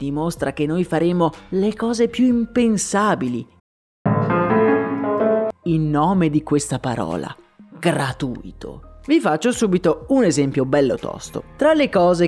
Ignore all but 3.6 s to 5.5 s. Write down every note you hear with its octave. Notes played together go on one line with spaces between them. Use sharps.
A1
F3
A2
C#4
G#3
A3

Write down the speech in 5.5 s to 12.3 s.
in nome di questa parola, gratuito. Vi faccio subito un esempio bello tosto. Tra le cose